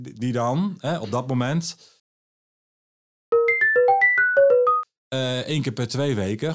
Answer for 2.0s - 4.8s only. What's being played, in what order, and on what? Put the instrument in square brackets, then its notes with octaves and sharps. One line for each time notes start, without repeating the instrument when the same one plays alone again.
[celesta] A#4
C7
A6
B4
G5
B6
F#6
C#5
B4
D#6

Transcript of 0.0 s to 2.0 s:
die, dan hè, op dat moment